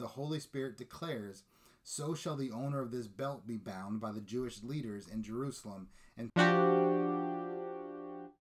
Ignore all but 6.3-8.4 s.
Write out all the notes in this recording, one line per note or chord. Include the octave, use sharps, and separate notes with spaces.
F3 D4 F#4 G4